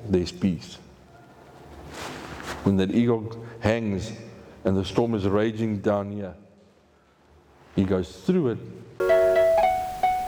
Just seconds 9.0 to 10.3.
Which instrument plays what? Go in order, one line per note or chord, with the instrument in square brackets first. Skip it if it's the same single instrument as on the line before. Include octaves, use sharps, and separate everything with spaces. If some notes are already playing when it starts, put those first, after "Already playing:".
Already playing: [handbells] F#4 A#4 C#5
[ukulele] E5
E5
G#5
F#5
F#5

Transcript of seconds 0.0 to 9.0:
there's peace. When that eagle hangs and the storm is raging down here, he goes through it